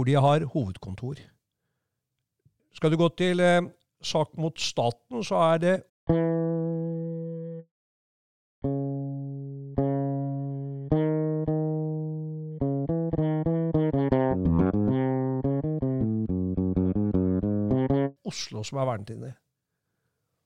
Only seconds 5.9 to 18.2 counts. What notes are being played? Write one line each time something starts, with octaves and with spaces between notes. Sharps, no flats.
E3
C#3
C#3
D#3
D#3
C#3
E3
E3
D#3
E3
D#3
C#3
C3
F#2
E2
F#2
G#2
C3
C#3
D#3
C3
A2
F#2
F#2
F#2
G#2
F#2
G#2
C3
C#3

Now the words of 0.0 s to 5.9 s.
de har hovedkontor. Skal du gå til eh, sak mot staten, så er det